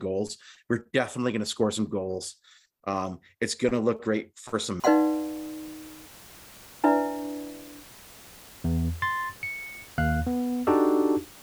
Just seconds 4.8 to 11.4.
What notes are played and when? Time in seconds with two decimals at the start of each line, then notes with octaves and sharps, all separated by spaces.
4.84 D#4 B4 D5 F5 F#5 C6
6.84 D4 E4 B4 D5 E5
8.64 E2
9.02 C6 A6
9.43 C#7
9.98 D#2 F5 F#6
10.27 B3
10.67 D4 D#4 F#4 G4 A4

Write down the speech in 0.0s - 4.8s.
goals. We're definitely gonna score some goals. Um it's gonna look great for some